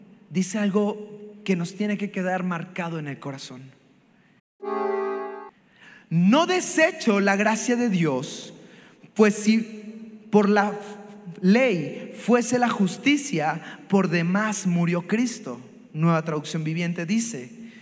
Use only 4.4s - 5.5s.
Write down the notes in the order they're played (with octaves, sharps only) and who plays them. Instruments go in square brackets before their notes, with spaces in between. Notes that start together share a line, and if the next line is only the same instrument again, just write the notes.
[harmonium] A3 C#4 G4 G#4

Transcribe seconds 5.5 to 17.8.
No desecho la gracia de Dios, pues si por la ley fuese la justicia, por demás murió Cristo. Nueva traducción viviente dice,